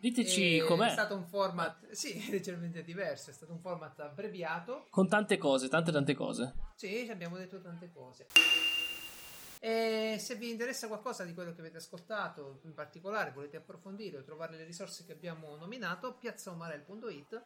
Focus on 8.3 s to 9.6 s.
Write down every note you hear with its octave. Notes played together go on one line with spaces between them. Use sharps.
F7